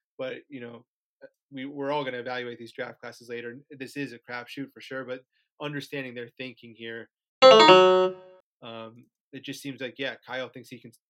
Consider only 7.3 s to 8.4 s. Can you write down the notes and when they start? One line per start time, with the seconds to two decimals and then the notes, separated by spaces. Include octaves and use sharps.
7.42 C4
7.51 A3
7.60 D#4
7.68 F#3